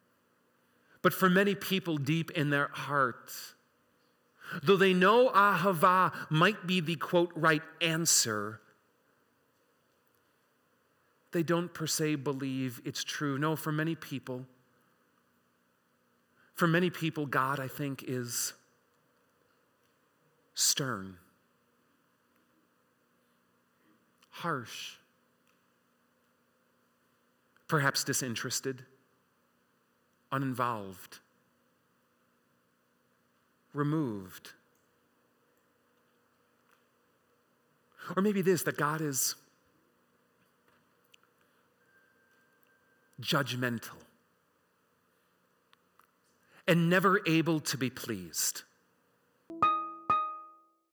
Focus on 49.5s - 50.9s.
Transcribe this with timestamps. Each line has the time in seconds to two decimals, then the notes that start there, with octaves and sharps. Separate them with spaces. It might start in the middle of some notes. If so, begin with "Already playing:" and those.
Already playing: E4
49.63 D#6
50.10 D#6